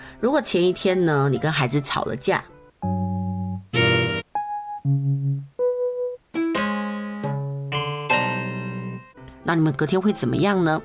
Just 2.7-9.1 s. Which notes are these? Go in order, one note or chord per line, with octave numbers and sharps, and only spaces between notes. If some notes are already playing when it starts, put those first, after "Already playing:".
G2 F#3 G#5
E2 G2 B2 F4 A#4 C#7
G#5
C#3
B4
E4
G#3 C#4 C5
C#3
D3 C6
B1 G3 C5 A5 A#5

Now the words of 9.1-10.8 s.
那你们隔天会怎么样呢？